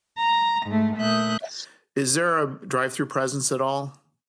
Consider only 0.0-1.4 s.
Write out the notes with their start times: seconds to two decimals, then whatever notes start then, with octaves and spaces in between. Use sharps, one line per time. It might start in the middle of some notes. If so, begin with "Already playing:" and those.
0.18 A#5
0.67 G#2 A3
0.98 A#2 A3 E5 D#6 F#6 G6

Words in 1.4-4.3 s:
Yes. Is there a drive through presence at all?